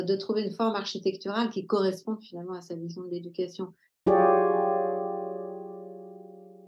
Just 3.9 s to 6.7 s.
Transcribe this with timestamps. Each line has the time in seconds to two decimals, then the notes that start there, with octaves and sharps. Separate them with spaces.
4.07 F#3 F4 G4 G#4 C#5 D5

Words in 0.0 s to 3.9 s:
de trouver une forme architecturale qui corresponde finalement à sa vision de l'éducation.